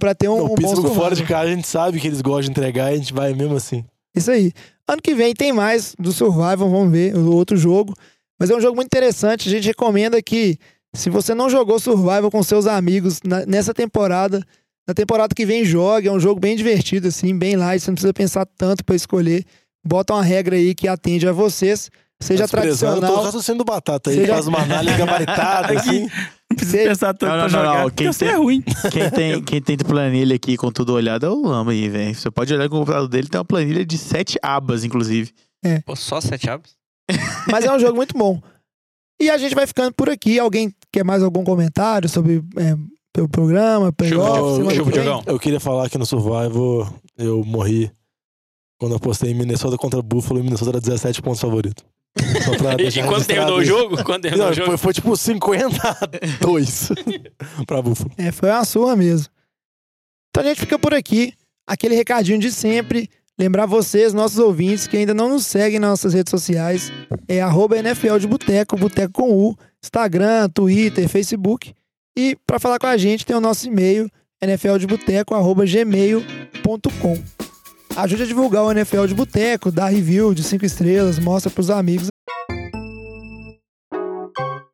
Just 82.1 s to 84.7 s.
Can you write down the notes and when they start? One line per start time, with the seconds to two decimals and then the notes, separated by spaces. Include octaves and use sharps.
82.28 B4 F5 C#6 A#6 E7
82.49 E2 G#2 F3 A6 C7 D7
82.73 G#1 A3 E7
83.92 F#3 D#4 E4 F#4 G#4
84.35 C#3 G4 C5 C#6 G6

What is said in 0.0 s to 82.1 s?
Pra ter um, Não, um bom survival. fora de casa, a gente sabe que eles gostam de entregar e a gente vai mesmo assim. Isso aí. Ano que vem tem mais do Survival, vamos ver, o outro jogo. Mas é um jogo muito interessante. A gente recomenda que, se você não jogou Survival com seus amigos na- nessa temporada, na temporada que vem jogue. É um jogo bem divertido, assim, bem light. Você não precisa pensar tanto pra escolher. Bota uma regra aí que atende a vocês. Seja Mas prezando, Eu tô tradicional. raciocínio do Batata aí, Seja- faz uma análise gabaritada assim. Não precisa Seja- pensar tanto Não, pra não, não, jogar. não. Quem tem- é ruim. Quem tem, quem tem planilha aqui com tudo olhado é o Lama aí, velho. Você pode olhar com o computador dele, tem uma planilha de sete abas, inclusive. Pô, só sete abos? Mas é um jogo muito bom. E a gente vai ficando por aqui. Alguém quer mais algum comentário sobre é, o programa, playoff? Eu-? Diogão. Queria falar que no Survival eu morri quando eu apostei em Minnesota contra Buffalo e Minnesota era 17 pontos favorito. Só pra E, quando terminou o jogo? Quando terminou Não, o jogo? foi, foi tipo 52 pra Buffalo. É, foi uma surra mesmo. Então a gente fica por aqui. Aquele recadinho de sempre. Lembrar vocês, nossos ouvintes, que ainda não nos seguem nas nossas redes sociais. É arroba NFL de Boteco, Boteco com U. Instagram, Twitter, Facebook. E para falar com a gente tem o nosso e-mail, nfldeboteco.gmail.com. Ajude a divulgar o NFL de Boteco, dá review de 5 estrelas, mostra pros amigos